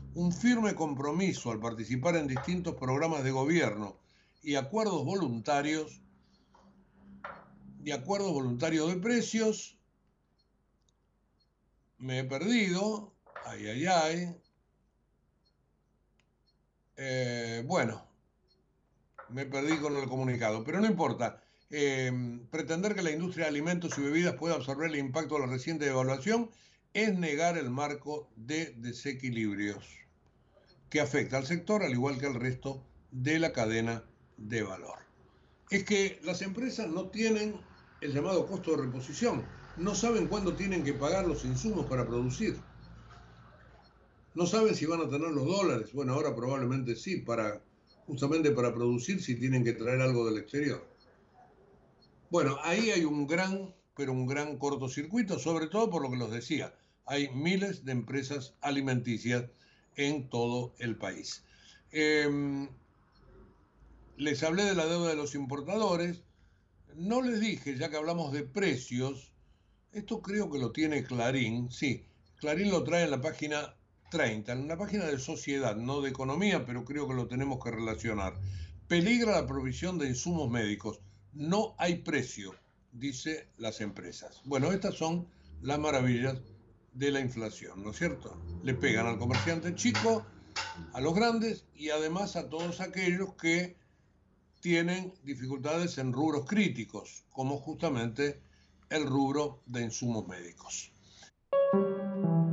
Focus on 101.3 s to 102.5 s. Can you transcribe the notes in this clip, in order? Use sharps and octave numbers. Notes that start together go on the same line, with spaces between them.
C#5
G3
E3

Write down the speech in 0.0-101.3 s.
un firme compromiso al participar en distintos programas de gobierno y acuerdos voluntarios, y acuerdos voluntarios de precios, me he perdido, ay, ay, ay. Eh, bueno, me perdí con el comunicado, pero no importa. Eh, pretender que la industria de alimentos y bebidas pueda absorber el impacto de la reciente devaluación es negar el marco de desequilibrios que afecta al sector al igual que al resto de la cadena de valor. Es que las empresas no tienen el llamado costo de reposición, no saben cuándo tienen que pagar los insumos para producir. No saben si van a tener los dólares. Bueno, ahora probablemente sí, para justamente para producir si tienen que traer algo del exterior. Bueno, ahí hay un gran, pero un gran cortocircuito, sobre todo por lo que los decía. Hay miles de empresas alimenticias en todo el país. Em, les hablé de la deuda de los importadores. No les dije, ya que hablamos de precios, esto creo que lo tiene Clarín, sí, Clarín lo trae en la página 30, en la página de sociedad, no de economía, pero creo que lo tenemos que relacionar. Peligra la provisión de insumos médicos no hay precio, dice las empresas. Bueno, estas son las maravillas de la inflación, ¿no es cierto? Le pegan al comerciante chico, a los grandes y además a todos aquellos que tienen dificultades en rubros críticos, como justamente el rubro de insumos médicos.